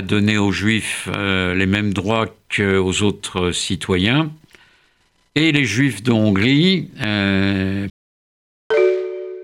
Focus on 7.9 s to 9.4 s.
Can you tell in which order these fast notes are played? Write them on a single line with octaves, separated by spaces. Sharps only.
A4 D5 F#4